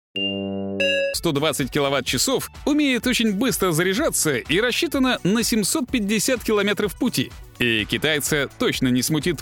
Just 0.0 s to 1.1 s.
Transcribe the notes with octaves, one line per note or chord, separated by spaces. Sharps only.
G2 F7
C#5 E7 F7